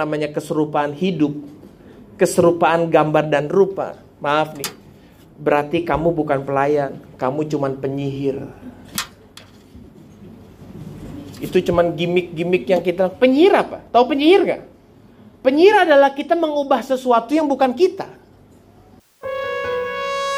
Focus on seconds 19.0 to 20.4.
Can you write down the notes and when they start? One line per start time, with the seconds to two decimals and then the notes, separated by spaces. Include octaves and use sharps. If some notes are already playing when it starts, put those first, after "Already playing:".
19.23 C5 C#5
19.43 B4
19.64 B4
19.83 C#5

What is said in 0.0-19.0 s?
namanya keserupaan hidup, keserupaan gambar dan rupa. Maaf nih, berarti kamu bukan pelayan, kamu cuman penyihir. Itu cuman gimmick-gimmick yang kita penyihir apa? Tahu penyihir gak? Penyihir adalah kita mengubah sesuatu yang bukan kita.